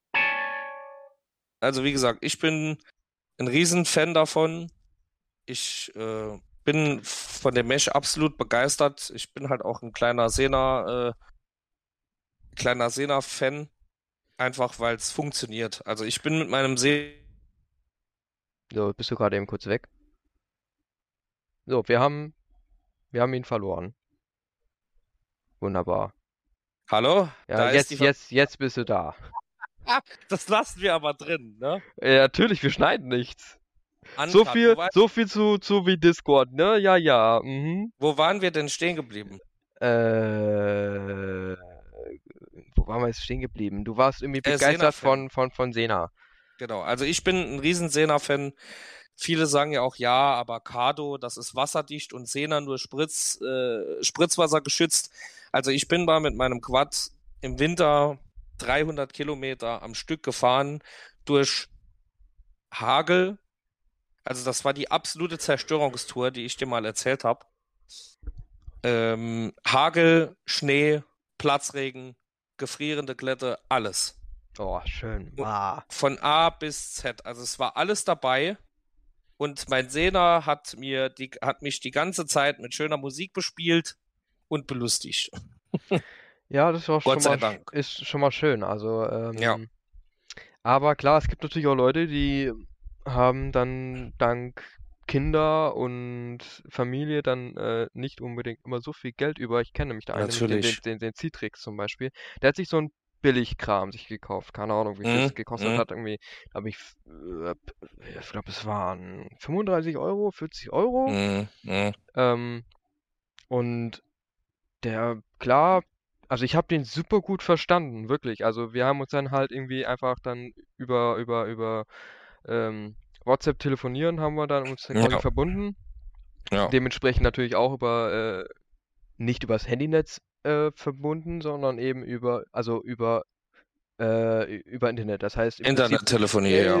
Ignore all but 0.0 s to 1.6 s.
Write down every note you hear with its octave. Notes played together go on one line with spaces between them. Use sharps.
C#5 D5 G#5 A5